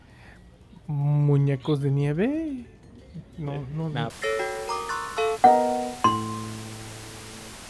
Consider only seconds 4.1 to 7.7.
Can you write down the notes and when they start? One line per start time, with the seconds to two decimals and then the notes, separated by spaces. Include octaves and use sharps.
4.22 A4 C#5 E6 A6 A#6 C7
4.39 F#4 G5
4.68 A#4 A#5 D6 D#6
4.89 C6 C#6 E6 F#6 A6
5.17 A4 F5 A5 C#6 E6
5.44 B3 A#4 D#5 F#5
6.04 A2 C6